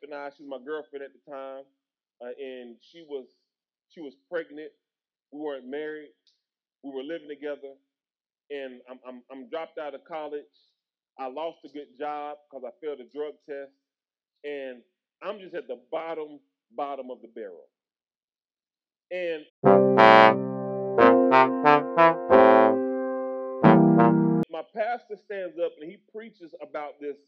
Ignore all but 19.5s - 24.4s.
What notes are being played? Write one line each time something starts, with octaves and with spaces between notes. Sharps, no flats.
G2 C3 G3 C4 G4 D5
A2
A#2 C4 F4 A#4
C3
D3
E3
A2 C4 G4 C5
A2 E3 G3 A#3 E4 G4
A#2